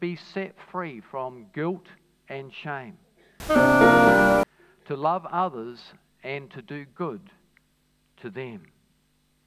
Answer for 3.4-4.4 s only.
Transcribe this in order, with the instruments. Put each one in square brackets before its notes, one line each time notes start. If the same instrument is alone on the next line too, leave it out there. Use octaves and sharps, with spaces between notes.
[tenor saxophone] D#4
[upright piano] C3 [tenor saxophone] D4
[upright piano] F3 A#3 F4
G3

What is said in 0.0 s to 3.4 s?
be set free from guilt and shame,